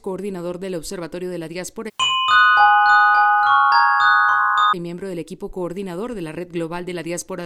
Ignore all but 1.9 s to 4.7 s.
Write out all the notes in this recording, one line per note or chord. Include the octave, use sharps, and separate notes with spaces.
C6 D#7 F#7
D#6 F#6
G#5
D#6 F#6
G#5
C#6 F6
A#5 G#6
D#6 F#6
C6
D#6